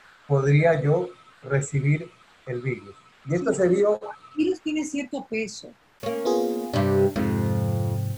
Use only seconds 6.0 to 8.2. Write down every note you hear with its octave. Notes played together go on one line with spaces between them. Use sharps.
A#3 C#4
B3 F4 G#4
G2 C3 D4
F2 G#2 C3 F3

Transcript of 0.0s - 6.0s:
podría yo recibir el virus. Y esto se vio... El virus tiene cierto peso